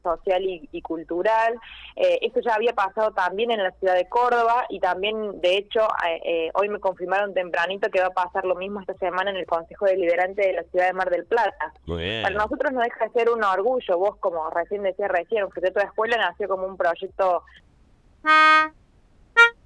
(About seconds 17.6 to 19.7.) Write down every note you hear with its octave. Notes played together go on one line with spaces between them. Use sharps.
D#4
A#4